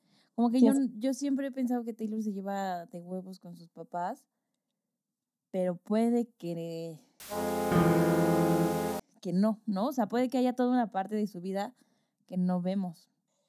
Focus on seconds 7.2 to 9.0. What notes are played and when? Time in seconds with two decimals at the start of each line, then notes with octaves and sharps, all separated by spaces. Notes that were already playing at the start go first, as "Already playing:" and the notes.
7.30 F2 G#3
7.71 E3 F3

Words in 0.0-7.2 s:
como que Sí, yo, yo siempre he pensado que Taylor se lleva de huevos con sus papás, pero puede que,